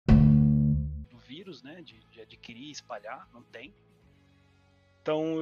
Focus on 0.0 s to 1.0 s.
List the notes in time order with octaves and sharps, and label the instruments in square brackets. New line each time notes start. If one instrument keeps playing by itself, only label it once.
[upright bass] D2 D3